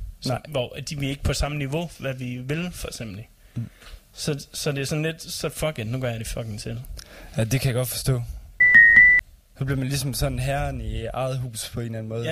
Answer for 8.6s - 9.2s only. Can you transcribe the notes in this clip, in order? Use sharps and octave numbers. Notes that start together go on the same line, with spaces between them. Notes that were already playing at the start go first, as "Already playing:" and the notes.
Already playing: B6
A#6
B6